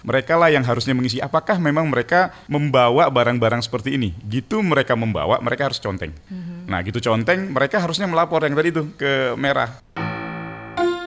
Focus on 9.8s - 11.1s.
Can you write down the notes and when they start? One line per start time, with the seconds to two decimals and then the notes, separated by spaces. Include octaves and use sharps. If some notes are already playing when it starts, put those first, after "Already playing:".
9.97 A1
10.77 F4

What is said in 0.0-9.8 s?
Mereka lah yang harusnya mengisi apakah memang mereka membawa barang-barang seperti ini. Gitu mereka membawa, mereka harus conteng. Mm-hmm. Nah, gitu conteng, mereka harusnya melapor yang tadi itu ke merah.